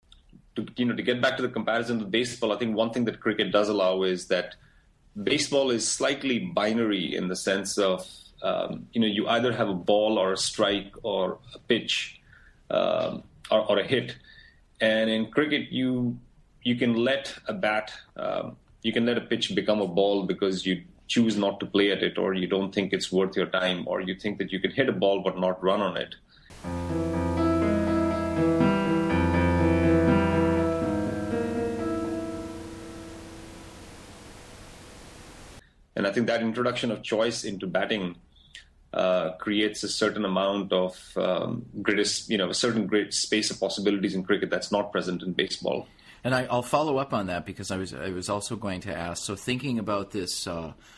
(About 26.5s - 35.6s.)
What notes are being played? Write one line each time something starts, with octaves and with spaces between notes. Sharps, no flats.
F2
E3
F2
E4
G#3
E4
E4
E3
G3
E3
F2
F2
E3
E3
G3
E3
E4
G#2
G#2
A#3
A#3
E4
E4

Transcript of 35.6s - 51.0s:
And I think that introduction of choice into batting uh, creates a certain amount of um, greatest, you know, a certain great space of possibilities in cricket that's not present in baseball. And I, will follow up on that because I was I was also going to ask. So thinking about this. Uh,